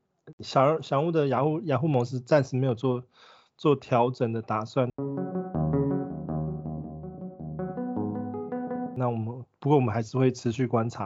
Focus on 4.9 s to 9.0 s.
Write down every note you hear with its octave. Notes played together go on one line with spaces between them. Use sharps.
C#3
F#3
F#3
D#2
C#3
F#3
D#2
D#2
F#3
D#2
D#2
F#3
F#3
D#2
F#3
B3
G#2
B3
G#4
B3
B3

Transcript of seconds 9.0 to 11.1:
那我们不过我们还是会持续观察。